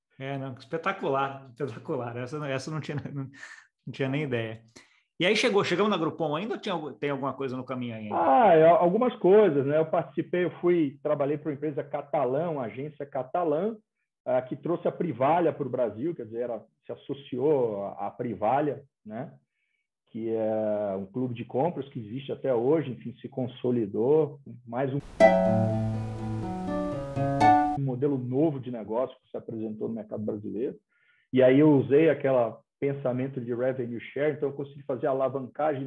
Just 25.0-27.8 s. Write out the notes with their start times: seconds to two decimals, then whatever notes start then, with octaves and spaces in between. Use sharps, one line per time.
25.20 F#3 E5 G5
25.45 A2
25.69 A2
25.94 B3
26.18 A2
26.43 F#3
26.67 D4
26.92 C#3
27.16 C#3
27.40 D4 F#5 A5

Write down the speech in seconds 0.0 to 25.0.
É, não, espetacular, espetacular. Essa, essa não, tinha, não, não tinha nem ideia. E aí chegou, chegamos na Groupon ainda ou tinha, tem alguma coisa no caminho ainda? Ah, é, algumas coisas, né? Eu participei, eu fui, trabalhei para uma empresa catalã, uma agência catalã, uh, que trouxe a Privalha para o Brasil, quer dizer, era, se associou à Privalha, né? que é um clube de compras que existe até hoje, enfim, se consolidou, mais um